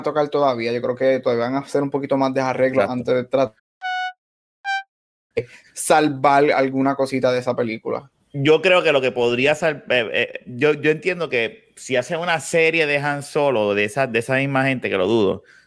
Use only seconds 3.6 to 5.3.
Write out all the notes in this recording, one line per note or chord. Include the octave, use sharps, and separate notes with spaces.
F#5
G5